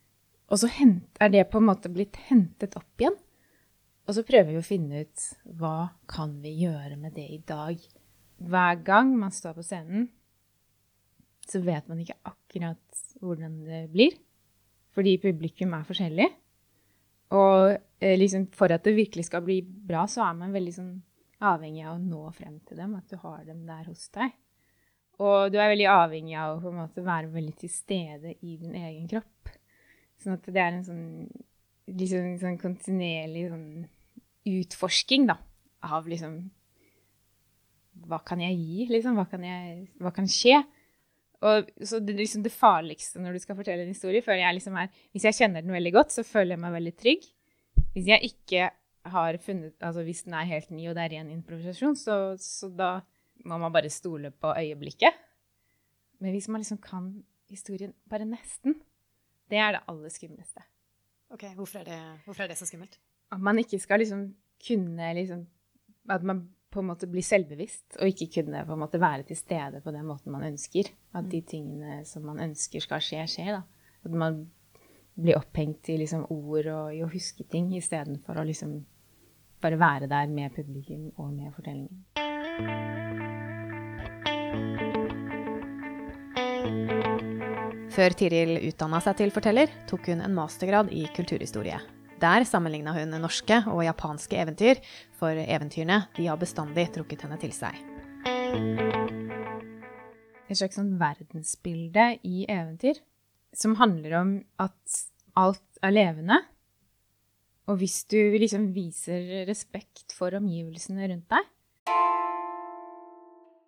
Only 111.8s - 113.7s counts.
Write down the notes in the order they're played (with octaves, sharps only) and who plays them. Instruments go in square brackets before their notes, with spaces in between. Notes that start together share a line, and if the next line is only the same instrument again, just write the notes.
[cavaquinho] E4 F4 A4